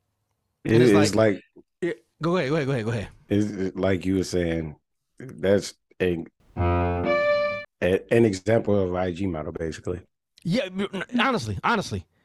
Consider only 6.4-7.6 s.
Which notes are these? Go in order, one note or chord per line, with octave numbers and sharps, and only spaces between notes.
F2
D5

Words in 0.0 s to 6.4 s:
It it's like- like, Yeah, Go ahead. Go ahead. Go ahead. Go ahead. it's like you were saying. That's a,